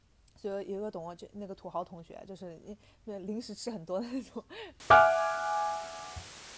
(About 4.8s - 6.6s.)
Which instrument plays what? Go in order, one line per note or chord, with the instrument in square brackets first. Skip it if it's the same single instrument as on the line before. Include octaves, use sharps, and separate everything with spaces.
[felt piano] E5 F#5 G#5 D6 F6 F#6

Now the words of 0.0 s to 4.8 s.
所以有一个懂我就那个土豪同学，就是一那零食吃很多的那种，